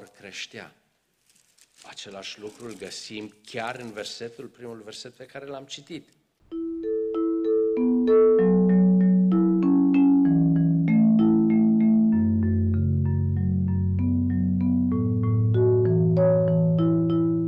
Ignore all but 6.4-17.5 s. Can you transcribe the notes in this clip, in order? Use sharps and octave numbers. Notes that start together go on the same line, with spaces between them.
E4
A4
E4
A4
B3
A4
F#3
F#3
F#3
E4
C#4
C#4
E3
E3
A3
E4
A3
A3
F#2
F#2
C#3
F#2
F#3
F#2
B3
F#3
B3
A2
A2
F#4
E3
C#5
E3
E4
E4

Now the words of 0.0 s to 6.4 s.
creștea. Același lucru îl găsim chiar în versetul, primul verset pe care l-am citit.